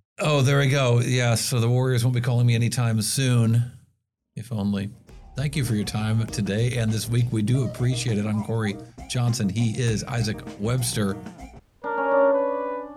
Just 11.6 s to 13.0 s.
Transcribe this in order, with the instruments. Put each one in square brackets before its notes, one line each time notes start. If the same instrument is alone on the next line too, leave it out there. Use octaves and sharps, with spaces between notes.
[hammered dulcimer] D4 [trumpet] A#4
[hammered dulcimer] C#4
D4
[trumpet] B4